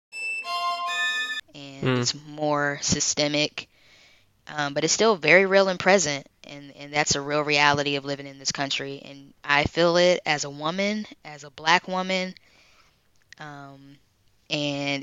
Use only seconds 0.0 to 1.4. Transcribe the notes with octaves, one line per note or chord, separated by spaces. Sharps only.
E7
F5 C6
D#6 A6